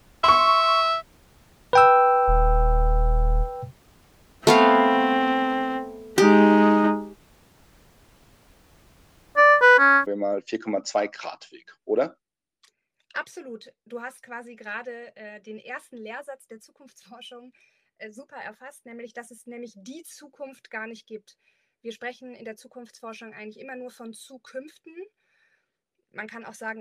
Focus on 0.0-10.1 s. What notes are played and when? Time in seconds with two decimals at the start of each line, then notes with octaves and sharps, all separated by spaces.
0.24 E5 C6 C#6
1.73 B4 G5 E6
2.28 D#1
4.47 A3 B3 C4 F5
6.18 G#3 D#4 G4
9.37 D5
9.62 B4
9.79 C#4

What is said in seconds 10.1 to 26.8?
wir mal, 4,2 Grad Weg, oder? Absolut. Du hast quasi gerade äh, den ersten Lehrsatz der Zukunftsforschung äh, super erfasst, nämlich dass es nämlich die Zukunft gar nicht gibt. Wir sprechen in der Zukunftsforschung eigentlich immer nur von Zukünften. Man kann auch sagen,